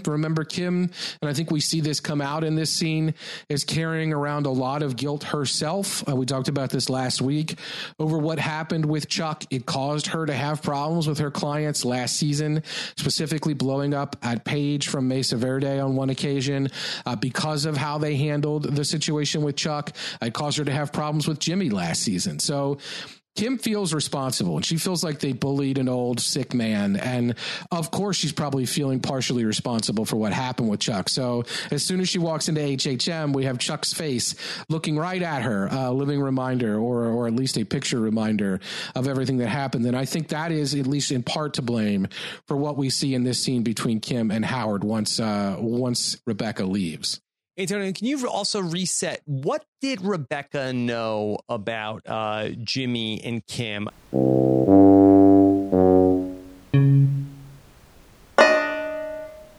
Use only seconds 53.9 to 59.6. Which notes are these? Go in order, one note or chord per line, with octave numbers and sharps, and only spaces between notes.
C2
G2
F#2
C#3
D4 D#5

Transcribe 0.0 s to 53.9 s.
Remember Kim, and I think we see this come out in this this scene is carrying around a lot of guilt herself. Uh, we talked about this last week over what happened with Chuck. It caused her to have problems with her clients last season, specifically blowing up at Paige from Mesa Verde on one occasion uh, because of how they handled the situation with Chuck. It caused her to have problems with Jimmy last season. So Kim feels responsible and she feels like they bullied an old sick man. And of course, she's probably feeling partially responsible for what happened with Chuck. So as soon as she walks into HHM, we have Chuck's face looking right at her, a living reminder or, or at least a picture reminder of everything that happened. And I think that is at least in part to blame for what we see in this scene between Kim and Howard once, uh, once Rebecca leaves. Antonio, can you also reset? What did Rebecca know about uh, Jimmy and Kim?